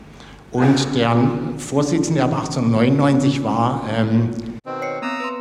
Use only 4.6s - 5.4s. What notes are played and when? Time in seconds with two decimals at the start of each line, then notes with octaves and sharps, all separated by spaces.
4.66 B2 D#3 C4
4.82 C#5 C7 C#7
5.02 B3 C4 A#5 D#6 E6
5.20 B4 C6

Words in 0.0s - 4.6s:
und deren Vorsitzende ab 1899 war ähm,